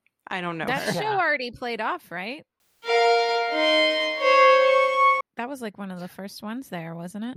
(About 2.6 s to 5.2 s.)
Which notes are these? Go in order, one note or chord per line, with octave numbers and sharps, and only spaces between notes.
A#4 F5
D#4 C6
C5 C#5
C#6